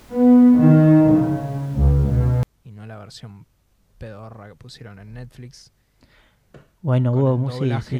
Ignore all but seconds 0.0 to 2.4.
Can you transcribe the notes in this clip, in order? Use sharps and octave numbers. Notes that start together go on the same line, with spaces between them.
B3
D#3
C#3
C#2
B2